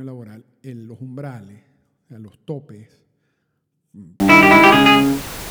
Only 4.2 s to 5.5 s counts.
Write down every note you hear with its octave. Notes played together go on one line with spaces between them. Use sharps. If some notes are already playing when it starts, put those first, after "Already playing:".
Already playing: G2
D#3 E4
G4
G#3 E4
G4
C#3 G#4
G#4